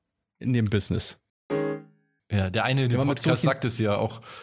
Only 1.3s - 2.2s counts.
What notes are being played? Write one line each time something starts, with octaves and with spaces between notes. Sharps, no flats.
D#3 G#3 C#4 G#4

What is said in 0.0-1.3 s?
in dem Business.